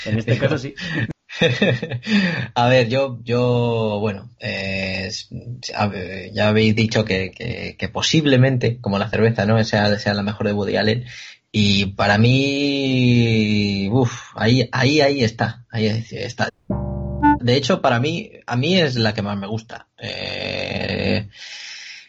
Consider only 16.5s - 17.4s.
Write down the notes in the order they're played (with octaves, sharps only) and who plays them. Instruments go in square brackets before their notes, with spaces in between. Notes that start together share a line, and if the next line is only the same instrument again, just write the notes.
[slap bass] C#2 A#2 G3
[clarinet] D4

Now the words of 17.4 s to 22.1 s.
De hecho, para mí, a mí es la que más me gusta. Eh,